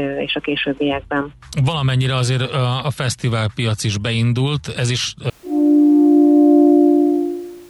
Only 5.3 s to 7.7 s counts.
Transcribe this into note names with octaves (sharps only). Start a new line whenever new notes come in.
D4 F4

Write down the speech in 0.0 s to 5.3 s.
és a későbbiekben. Valamennyire azért a fesztiválpiac is beindult, ez is